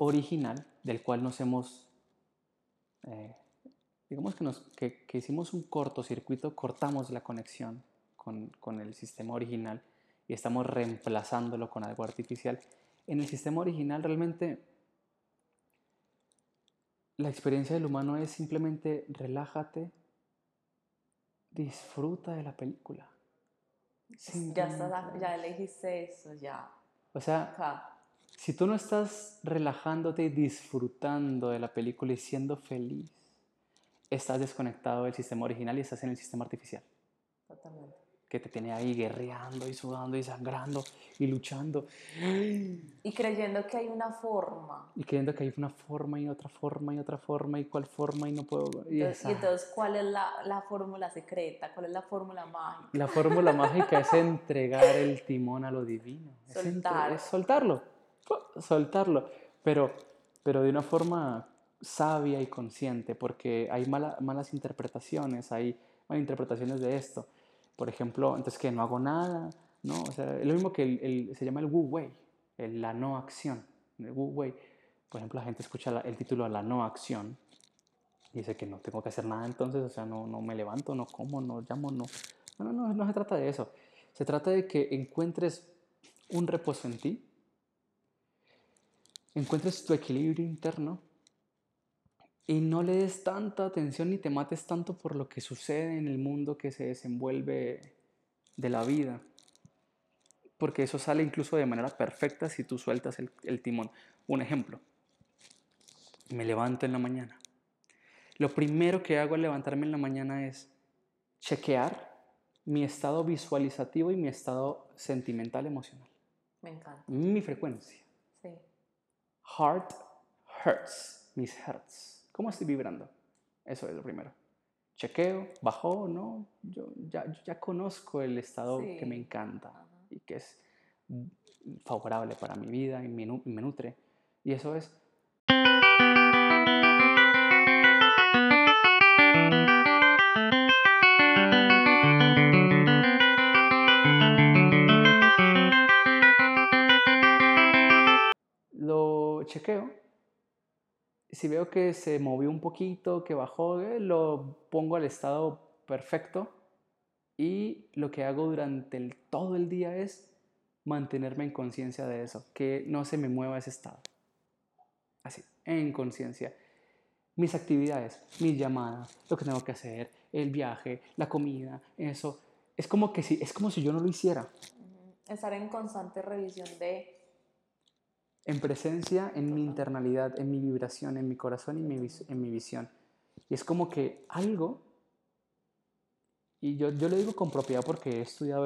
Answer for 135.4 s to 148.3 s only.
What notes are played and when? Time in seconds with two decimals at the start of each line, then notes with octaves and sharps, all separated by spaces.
135.50 C4
135.65 B4
135.82 G4
136.00 B3
136.16 G4
136.33 B3
136.50 E4
136.67 B3
136.83 G4
136.99 C4
137.17 B4
137.34 C4
137.51 F#4
137.67 C4
137.84 B4
138.01 A4
138.18 F#4
138.34 B3
138.51 D4
138.67 A4
138.84 F#4
139.01 G4
139.19 D4
139.34 E3
139.52 B3
139.68 G4
139.86 D4
140.02 C5
140.19 G4
140.36 A3
140.52 C4
140.69 C5
140.85 G4
141.03 F#4
141.19 D4
141.36 G3
141.52 B3
141.70 F#4
141.86 D4
142.03 D3
142.20 B3
142.37 D3
142.53 F#3
142.71 D3
142.87 B3
143.03 C4
143.20 B4
143.38 C4
143.55 G4
143.71 C4
143.88 B4
144.05 D3
144.21 A3
144.38 D3
144.55 F#3
144.72 D3
144.89 A3
145.05 C5
145.22 G4
145.39 F#3
145.55 C4
145.72 C5
145.89 G4
146.06 C4
146.22 B4
146.39 C4
146.57 G4
146.72 C4
146.89 B4
147.07 C4
147.23 G4
147.40 C4
147.57 E4
147.74 C4
147.90 G4
148.07 A4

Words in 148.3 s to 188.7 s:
lo chequeo. Si veo que se movió un poquito, que bajó, eh, lo pongo al estado perfecto. Y lo que hago durante el, todo el día es mantenerme en conciencia de eso, que no se me mueva ese estado así, en conciencia. Mis actividades, mis llamadas, lo que tengo que hacer, el viaje, la comida, eso. Es como, que si, es como si yo no lo hiciera. Estar en constante revisión de... En presencia, en mi internalidad, en mi vibración, en mi corazón y en mi visión. Y es como que algo, y yo, yo lo digo con propiedad porque he estudiado